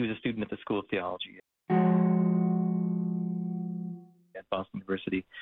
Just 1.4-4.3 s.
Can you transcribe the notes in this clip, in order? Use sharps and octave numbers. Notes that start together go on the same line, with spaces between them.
F3 G#3 F#4